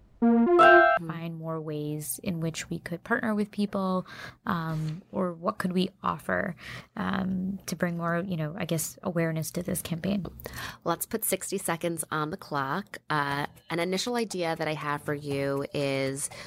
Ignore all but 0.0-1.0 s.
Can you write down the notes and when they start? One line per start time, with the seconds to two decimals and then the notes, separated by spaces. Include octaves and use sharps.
0.22 A#3
0.46 F4
0.59 E5 F5 G5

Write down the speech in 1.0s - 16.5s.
find more ways in which we could partner with people um, or what could we offer um, to bring more, you know, I guess, awareness to this campaign. Let's put 60 seconds on the clock. Uh, an initial idea that I have for you is